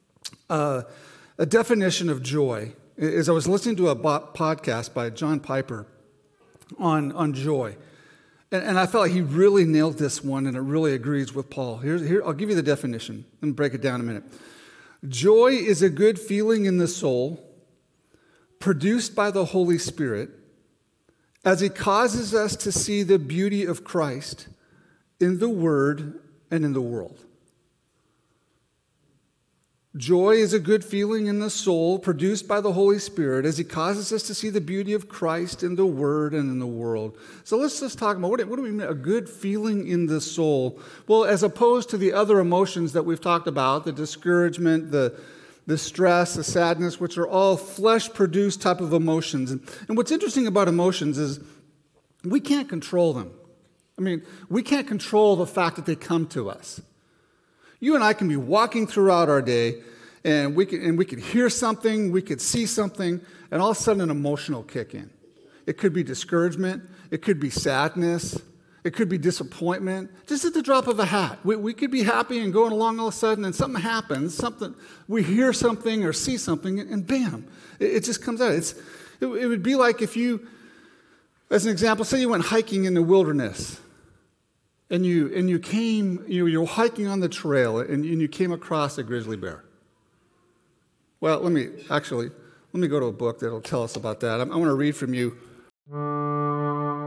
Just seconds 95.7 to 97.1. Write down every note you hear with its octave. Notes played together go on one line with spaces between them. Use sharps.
D3